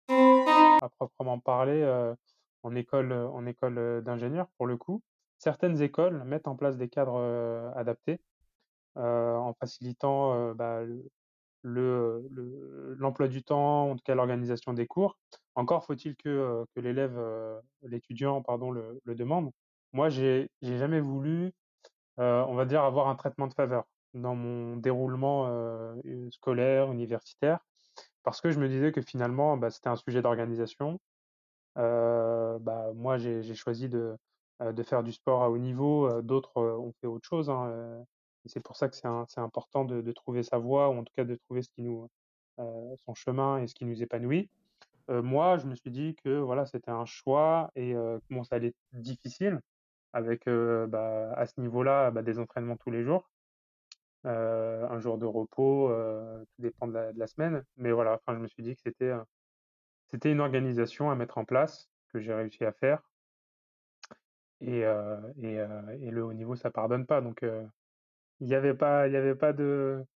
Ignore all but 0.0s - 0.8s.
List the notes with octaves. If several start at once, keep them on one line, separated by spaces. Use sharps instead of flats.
C4 B5
D#4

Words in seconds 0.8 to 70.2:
à proprement parler en école en école d'ingénieur pour le coup. Certaines écoles mettent en place des cadres adaptés en facilitant bah, le l'emploi du temps, en tout cas l'organisation des cours. Encore faut-il que l'élève l'étudiant pardon le, demande. Moi, j'ai jamais voulu euh, on va dire, avoir un traitement de faveur dans mon déroulement euh, scolaire, universitaire, parce que je me disais que finalement, bah, c'était un sujet d'organisation. Euh, bah, moi, j'ai choisi de, de faire du sport à haut niveau, d'autres ont fait autre chose. Hein, c'est pour ça que c'est important de, de, trouver sa voie, ou en tout cas de trouver ce qui nous, son chemin et ce qui nous épanouit. moi, je me suis dit que voilà, c'était un choix et bon, ça allait être difficile avec euh, bah, à ce niveau-là bah, des entraînements tous les jours, euh, un jour de repos, euh, tout dépend de la, de la, semaine. Mais voilà, enfin, je me suis dit que c'était c'était une organisation à mettre en place que j'ai réussi à faire. Et, et, et, le haut niveau, ça pardonne pas. Donc il n'y avait pas il y avait pas de